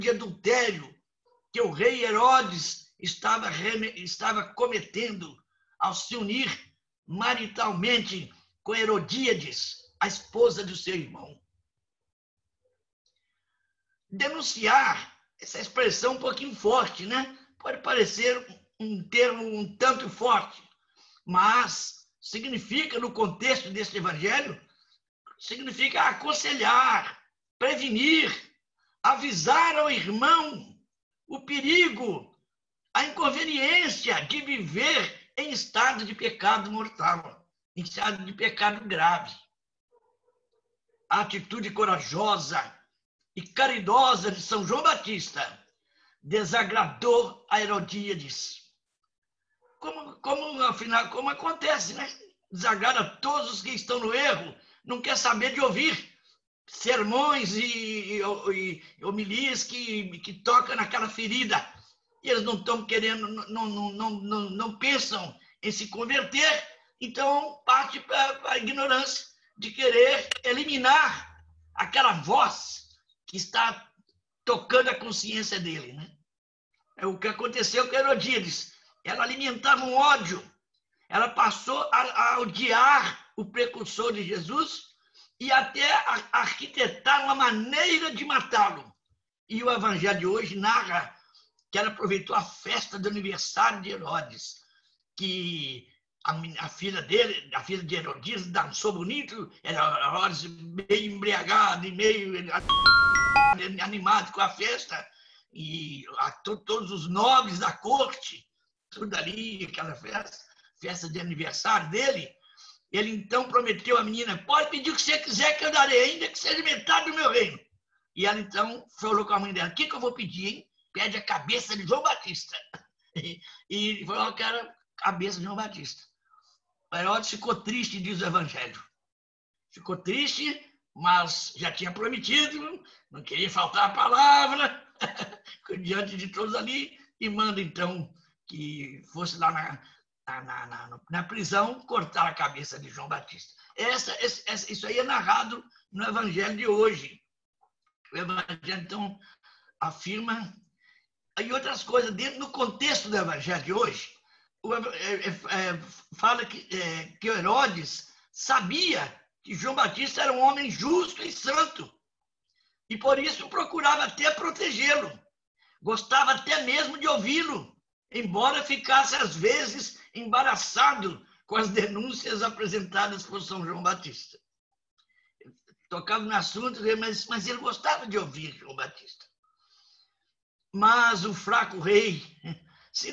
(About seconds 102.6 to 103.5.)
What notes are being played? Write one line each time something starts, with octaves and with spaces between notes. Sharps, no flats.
C#6
F6
B6
G#5